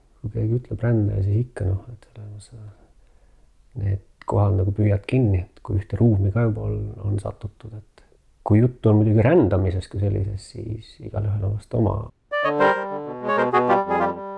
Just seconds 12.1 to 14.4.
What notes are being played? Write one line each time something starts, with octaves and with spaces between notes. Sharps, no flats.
D5
D3 C#5 D#5
G3 A#4 C5
G3
D3
B2
G#3
C#5
B2 A#4 C5
B2 F#4 G#4
G3 F4 G4
F2
G#4
G3 F4 G4
G3